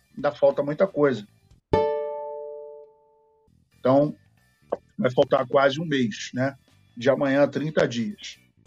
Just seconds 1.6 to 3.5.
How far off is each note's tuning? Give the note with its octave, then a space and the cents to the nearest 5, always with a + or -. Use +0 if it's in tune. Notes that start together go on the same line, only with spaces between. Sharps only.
A4 +0 D5 +5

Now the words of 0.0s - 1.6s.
Ainda falta muita coisa.